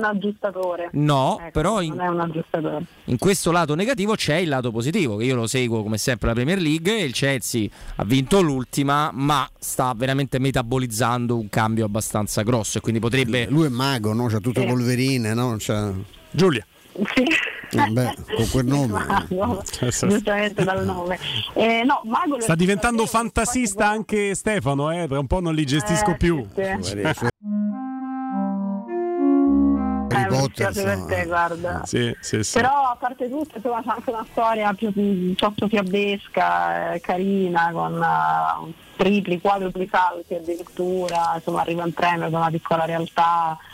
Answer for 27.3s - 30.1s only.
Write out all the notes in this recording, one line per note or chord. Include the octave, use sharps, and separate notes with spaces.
G#3
C4
C4
G3
A#3
F4
C#4
C#2
C4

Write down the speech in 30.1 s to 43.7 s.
Potter, dispiace per insomma. te, guarda. Sì, sì, sì. Però a parte tutto, insomma, c'è anche una storia più piuttosto fiabesca, eh, carina, con uh, tripli, quadrupli salti addirittura, insomma arriva in premio da una piccola realtà